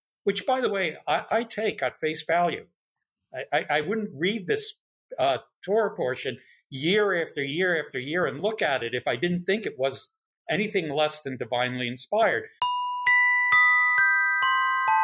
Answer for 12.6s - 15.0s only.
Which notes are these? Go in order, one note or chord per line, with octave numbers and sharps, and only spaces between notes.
B5
B5 B6
D#6 B6
G6
C6
A5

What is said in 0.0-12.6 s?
which, by the way, I, I take at face value. I, I, I wouldn't read this uh, Torah portion year after year after year and look at it if I didn't think it was anything less than divinely inspired.